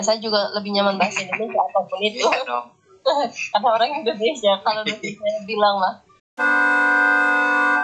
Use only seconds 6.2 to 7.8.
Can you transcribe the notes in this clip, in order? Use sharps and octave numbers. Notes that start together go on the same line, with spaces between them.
B3 D4 C5